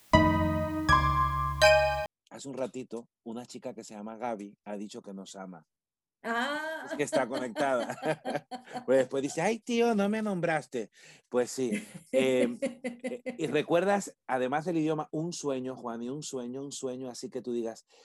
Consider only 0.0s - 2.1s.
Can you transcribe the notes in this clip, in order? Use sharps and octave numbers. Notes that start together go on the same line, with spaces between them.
F2 D#3 A3 D#4 B5
C#2 C6 D6 G#6
D#5 G#5 G6 D7 D#7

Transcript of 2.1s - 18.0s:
hace un ratito una chica que se llama Gaby ha dicho que nos ama. Ah. Es que está conectada. pues después dice, ay tío, no me nombraste. Pues sí. Em, eh, y recuerdas, además del idioma, un sueño, Juan, y un sueño, un sueño, así que tú digas,